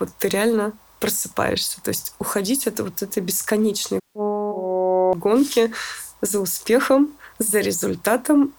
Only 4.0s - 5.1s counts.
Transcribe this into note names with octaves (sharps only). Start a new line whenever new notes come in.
G#3
F#3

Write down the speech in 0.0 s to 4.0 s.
вот ты реально просыпаешься. То есть уходить от вот этой бесконечной